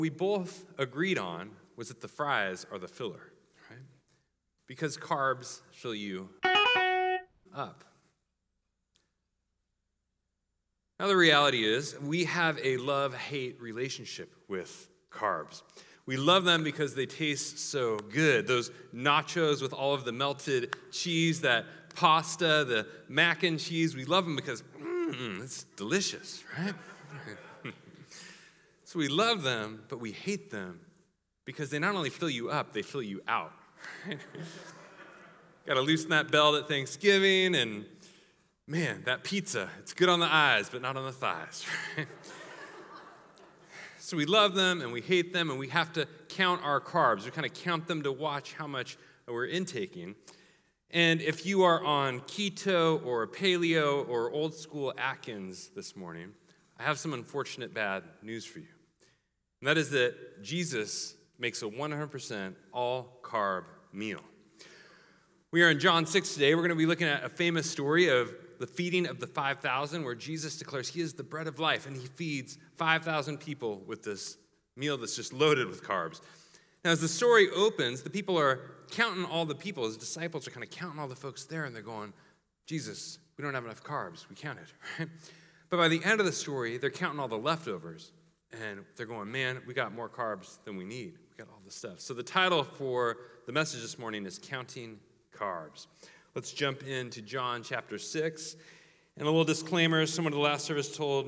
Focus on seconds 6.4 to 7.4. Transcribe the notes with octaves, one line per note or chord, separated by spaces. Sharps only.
F#4
G#4
B4
F#4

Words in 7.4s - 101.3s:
up. Now, the reality is, we have a love hate relationship with carbs. We love them because they taste so good. Those nachos with all of the melted cheese, that pasta, the mac and cheese, we love them because mm, it's delicious, right? So we love them, but we hate them because they not only fill you up, they fill you out. Got to loosen that belt at Thanksgiving, and man, that pizza, it's good on the eyes, but not on the thighs. so we love them and we hate them, and we have to count our carbs. We kind of count them to watch how much we're intaking. And if you are on keto or paleo or old school Atkins this morning, I have some unfortunate bad news for you. And that is that Jesus makes a 100% all carb meal. We are in John 6 today. We're going to be looking at a famous story of the feeding of the 5,000, where Jesus declares he is the bread of life and he feeds 5,000 people with this meal that's just loaded with carbs. Now, as the story opens, the people are counting all the people. His disciples are kind of counting all the folks there, and they're going, Jesus, we don't have enough carbs. We counted, right? But by the end of the story, they're counting all the leftovers and they're going, man, we got more carbs than we need. We got all this stuff. So the title for the message this morning is Counting Carbs. Let's jump into John chapter 6. And a little disclaimer someone at the last service told